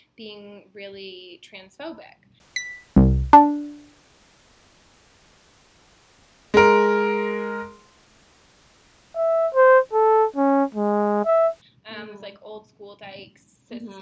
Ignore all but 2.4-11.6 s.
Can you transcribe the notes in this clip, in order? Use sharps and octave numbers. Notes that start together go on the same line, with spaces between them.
B6
C2
D4
G#3 A#4
E5
C5
A4
C#4
G#3
E5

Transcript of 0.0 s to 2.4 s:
being really transphobic.